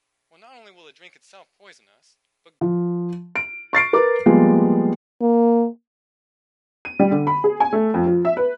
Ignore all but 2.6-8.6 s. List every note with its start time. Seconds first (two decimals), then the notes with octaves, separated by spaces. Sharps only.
2.61 F3
3.36 D7
3.73 C#6 A6 C7 D7
3.93 A#4 B4 D6
4.26 F3 G3 G#3 A#3 B3 G#4
5.21 A#3
6.85 D#7
6.99 G3
7.11 D3
7.27 B5
7.44 G#4
7.60 G#5
7.73 A3
7.94 F2
8.06 F3
8.25 E5
8.37 B4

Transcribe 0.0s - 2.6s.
Well, not only will the drink itself poison us, but